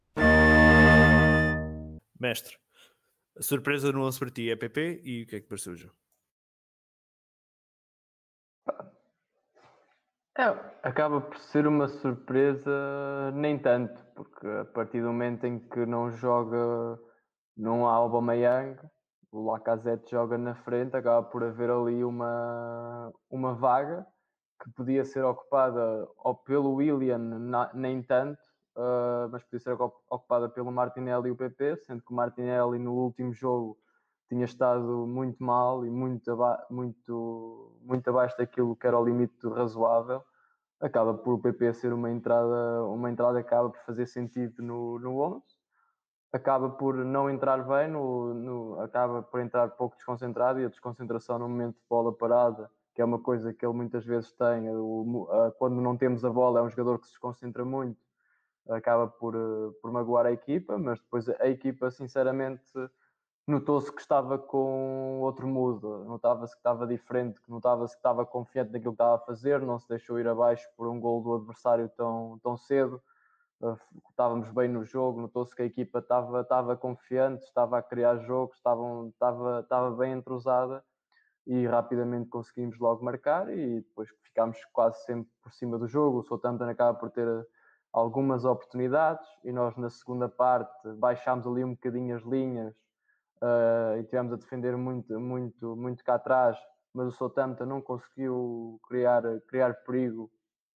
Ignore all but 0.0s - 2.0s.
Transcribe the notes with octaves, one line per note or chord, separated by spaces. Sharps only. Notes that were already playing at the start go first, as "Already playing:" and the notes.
D#2 D#3 A6